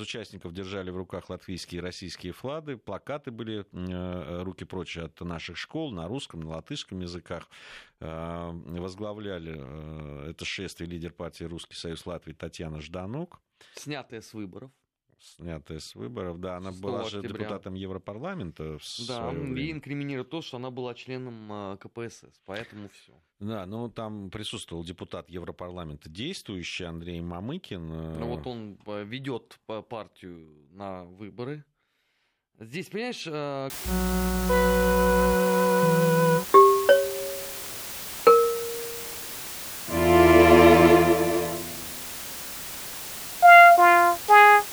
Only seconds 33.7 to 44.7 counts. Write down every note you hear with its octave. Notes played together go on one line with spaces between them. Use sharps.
A#1 F#3
B4
E3
G4
C#5
A#4
E2 E4 F4 A4 D5
F5
F4
G#4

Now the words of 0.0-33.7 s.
участников держали в руках латвийские и российские флады, плакаты были э, руки прочь от наших школ на русском, на латышском языках. Э, возглавляли э, это шествие лидер партии «Русский союз Латвии» Татьяна Жданук. Снятая с выборов снятая с выборов. Да, она была же октября. депутатом Европарламента. Да, ей инкриминирует то, что она была членом а, КПСС, поэтому все. Да, ну там присутствовал депутат Европарламента действующий Андрей Мамыкин. Э, ну вот он э, ведет партию на выборы. Здесь, понимаешь, э,